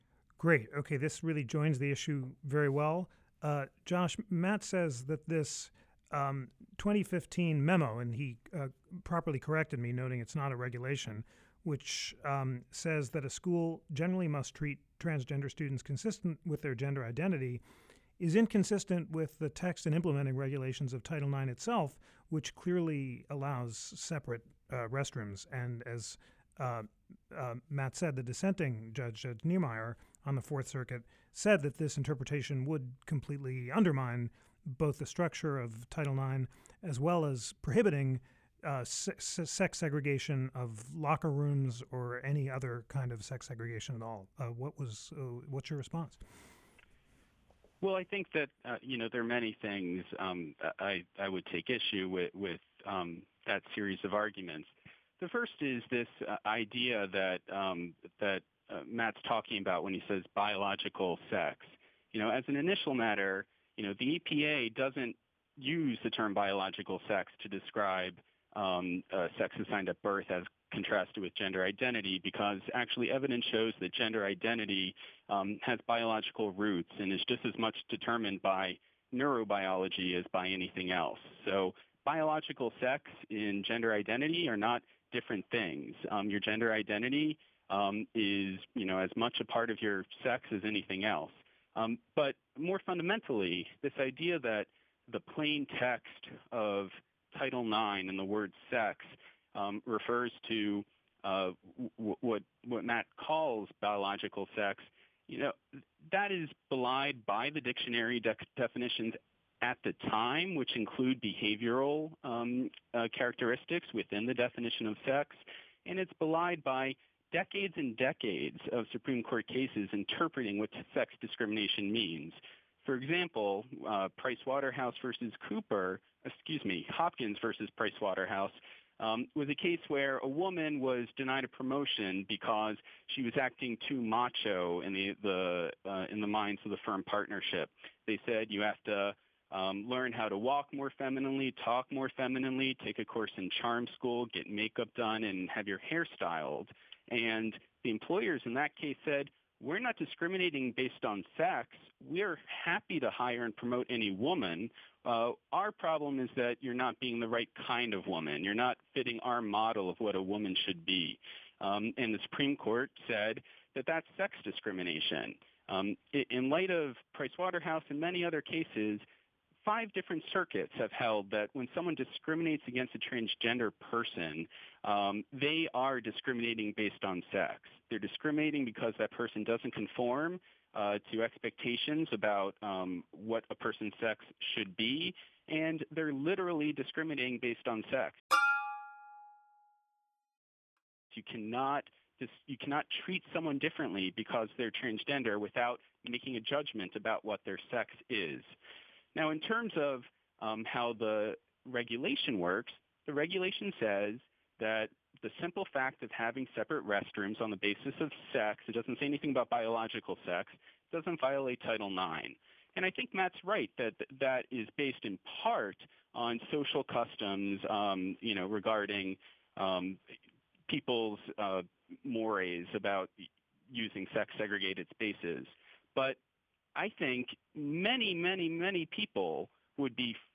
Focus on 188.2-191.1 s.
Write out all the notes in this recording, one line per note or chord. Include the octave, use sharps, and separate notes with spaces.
G#5 D6 F6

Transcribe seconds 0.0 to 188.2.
Great. Okay, this really joins the issue very well. Uh, Josh, Matt says that this um, 2015 memo, and he uh, properly corrected me, noting it's not a regulation, which um, says that a school generally must treat transgender students consistent with their gender identity is inconsistent with the text and implementing regulations of Title IX itself, which clearly allows separate uh, restrooms. And as uh, uh, Matt said, the dissenting judge, Judge Niemeyer, on the Fourth Circuit, said that this interpretation would completely undermine both the structure of Title IX as well as prohibiting uh, sex segregation of locker rooms or any other kind of sex segregation at all. Uh, what was uh, what's your response? Well, I think that uh, you know there are many things um, I I would take issue with with um, that series of arguments. The first is this uh, idea that um, that uh, Matt's talking about when he says biological sex. You know, as an initial matter, you know the APA doesn't use the term biological sex to describe um, uh, sex assigned at birth as contrasted with gender identity because actually evidence shows that gender identity um, has biological roots and is just as much determined by neurobiology as by anything else. So biological sex and gender identity are not different things. Um, your gender identity um, is, you know, as much a part of your sex as anything else. Um, but more fundamentally, this idea that the plain text of Title IX and the word sex um, refers to uh, w- what what Matt calls biological sex, you know, that is belied by the dictionary de- definitions at the time, which include behavioral um, uh, characteristics within the definition of sex, and it's belied by decades and decades of Supreme Court cases interpreting what sex discrimination means. For example, uh, Price Waterhouse versus Cooper, excuse me, Hopkins versus Price Waterhouse um, was a case where a woman was denied a promotion because she was acting too macho in the, the uh, in the minds of the firm partnership. They said you have to um, learn how to walk more femininely, talk more femininely, take a course in charm school, get makeup done, and have your hair styled. And the employers in that case said, we're not discriminating based on sex. We're happy to hire and promote any woman. Uh, our problem is that you're not being the right kind of woman. You're not fitting our model of what a woman should be. Um, and the Supreme Court said that that's sex discrimination. Um, in light of Price Waterhouse and many other cases, five different circuits have held that when someone discriminates against a transgender person, um, they are discriminating based on sex. They're discriminating because that person doesn't conform uh, to expectations about um, what a person's sex should be, and they're literally discriminating based on sex.